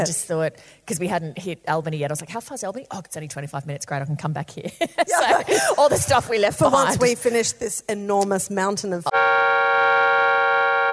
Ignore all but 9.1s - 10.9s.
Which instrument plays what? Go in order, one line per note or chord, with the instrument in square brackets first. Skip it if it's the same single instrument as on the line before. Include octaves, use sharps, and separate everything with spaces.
[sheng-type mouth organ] A#4 C#5 G5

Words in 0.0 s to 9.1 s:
I just thought because we hadn't hit Albany yet, I was like, "How far's Albany? Oh, it's only twenty five minutes. Great, I can come back here." so all the stuff we left for behind. once we finished this enormous mountain of food.